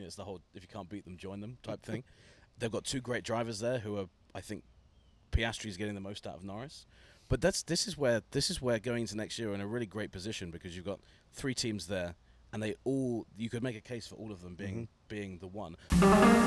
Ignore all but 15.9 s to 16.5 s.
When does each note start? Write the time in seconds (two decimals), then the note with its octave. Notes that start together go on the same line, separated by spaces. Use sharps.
15.92 F3
16.02 G3
16.12 G#3
16.22 A#3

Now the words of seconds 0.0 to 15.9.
It's the whole if you can't beat them, join them type thing. They've got two great drivers there who are, I think, Piastri is getting the most out of Norris. But that's this is where this is where going into next year in a really great position because you've got three teams there, and they all you could make a case for all of them being being the one.